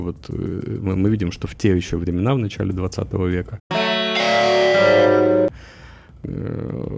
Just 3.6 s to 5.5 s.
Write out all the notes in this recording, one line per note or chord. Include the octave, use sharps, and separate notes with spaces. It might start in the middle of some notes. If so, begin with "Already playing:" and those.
F#3 A3
D5 F5
F#4
G#2 F#3 G3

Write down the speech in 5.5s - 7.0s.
э,